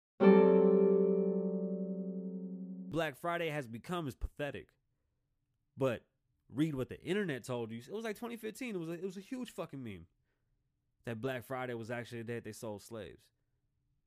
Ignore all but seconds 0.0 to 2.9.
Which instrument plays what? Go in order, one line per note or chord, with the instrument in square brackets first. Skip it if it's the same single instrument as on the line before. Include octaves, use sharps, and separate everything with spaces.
[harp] F#3 G3 C4 A4 D5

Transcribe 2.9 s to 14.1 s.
Black Friday has become is pathetic. But read what the internet told you. It was like 2015. It was a, it was a huge fucking meme that Black Friday was actually the day they sold slaves.